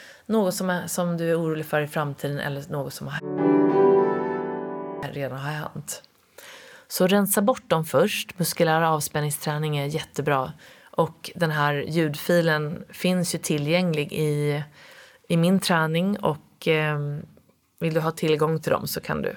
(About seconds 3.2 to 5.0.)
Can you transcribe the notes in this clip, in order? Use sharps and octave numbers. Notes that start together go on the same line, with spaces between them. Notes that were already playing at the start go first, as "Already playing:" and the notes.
Already playing: D3 F#3
E3 G3 D4
G3 B3 G4
A4